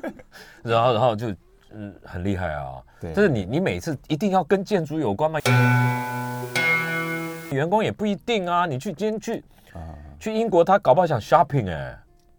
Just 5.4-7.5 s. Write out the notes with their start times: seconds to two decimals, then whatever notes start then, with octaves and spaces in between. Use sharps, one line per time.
5.46 B2
6.56 E3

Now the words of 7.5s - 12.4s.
员工也不一定啊。你去今天去啊。去英国，他搞不好想 shopping 哎，